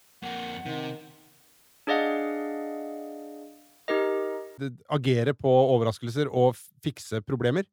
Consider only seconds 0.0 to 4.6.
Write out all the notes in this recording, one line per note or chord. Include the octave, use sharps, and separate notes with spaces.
F2 A#3 F#5
C3 D#3
D4 G#4 D5 D#5 F5 F#5
D#4 G4 A#4 D#5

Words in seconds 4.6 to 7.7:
agere på overraskelser og fikse problemer?